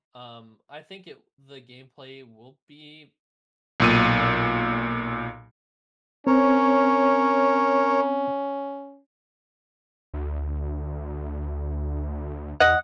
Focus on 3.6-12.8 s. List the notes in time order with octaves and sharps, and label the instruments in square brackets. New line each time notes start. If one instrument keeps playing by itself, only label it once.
[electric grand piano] B1 A#2 D#7
[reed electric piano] C4 [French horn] C#4 [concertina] A#4 C#5
[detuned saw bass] D2
[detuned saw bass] E2 [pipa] D#5 F#5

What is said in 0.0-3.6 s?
Um, I think it the gameplay will be